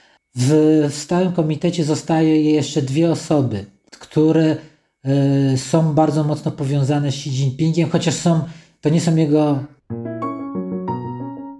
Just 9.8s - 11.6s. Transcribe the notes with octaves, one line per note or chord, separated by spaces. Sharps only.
A#2
E4
C#4 C#6
C#4
F#3
F#3
B2 A#5
B2
C#4
C#4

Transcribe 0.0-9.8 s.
W, w stałym komitecie zostaje jeszcze dwie osoby które e, są bardzo mocno powiązane z Xi Jinpingiem, chociaż są, to nie są jego,